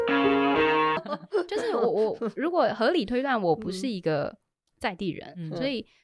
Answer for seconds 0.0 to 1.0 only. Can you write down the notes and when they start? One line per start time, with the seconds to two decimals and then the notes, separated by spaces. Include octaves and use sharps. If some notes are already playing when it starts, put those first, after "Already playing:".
Already playing: A#4 C5
0.09 C#3
0.24 G#4
0.55 D#3 A#4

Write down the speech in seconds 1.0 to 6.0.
就是我我如果合理推断，我不是一个在地人，嗯、所以